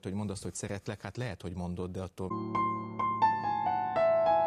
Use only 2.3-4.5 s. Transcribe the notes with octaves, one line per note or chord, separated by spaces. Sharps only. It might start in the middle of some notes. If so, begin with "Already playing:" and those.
Already playing: A2 F#3 C6
C6
C6
A5
G#5
F#5
E5
G#5